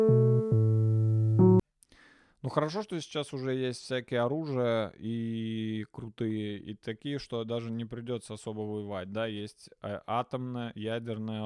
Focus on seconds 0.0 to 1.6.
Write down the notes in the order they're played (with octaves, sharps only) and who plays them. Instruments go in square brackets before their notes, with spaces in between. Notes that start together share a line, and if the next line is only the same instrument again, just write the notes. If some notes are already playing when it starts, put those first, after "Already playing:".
Already playing: [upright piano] A3
[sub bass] B2
A2
[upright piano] F#3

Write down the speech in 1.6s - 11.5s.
Ну хорошо, что сейчас уже есть всякие оружия и крутые, и такие, что даже не придется особо воевать, да, есть э, атомное, ядерное